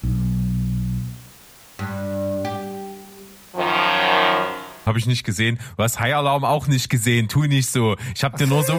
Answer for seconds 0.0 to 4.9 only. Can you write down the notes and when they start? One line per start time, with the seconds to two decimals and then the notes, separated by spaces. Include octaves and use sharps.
0.03 B1
1.79 G2
2.45 G4
3.56 F#2 D#3 F3